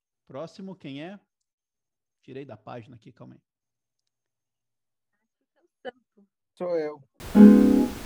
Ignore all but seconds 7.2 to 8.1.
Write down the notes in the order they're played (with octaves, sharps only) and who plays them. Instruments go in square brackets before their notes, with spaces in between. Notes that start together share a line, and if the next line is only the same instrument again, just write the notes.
[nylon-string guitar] G#3 B3 C#4 D#4 F#4 G#4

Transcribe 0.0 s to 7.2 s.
Próximo, quem é? Tirei da página aqui, calma aí. Sou eu.